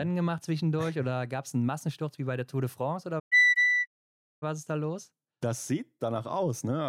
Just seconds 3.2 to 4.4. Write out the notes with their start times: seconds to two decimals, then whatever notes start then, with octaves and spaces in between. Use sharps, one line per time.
3.32 B6
3.57 B6